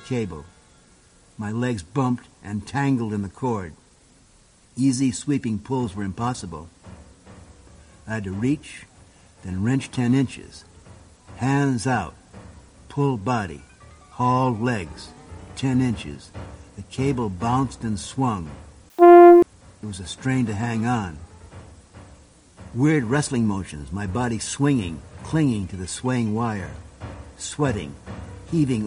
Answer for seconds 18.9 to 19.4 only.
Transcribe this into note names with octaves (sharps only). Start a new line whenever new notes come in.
F4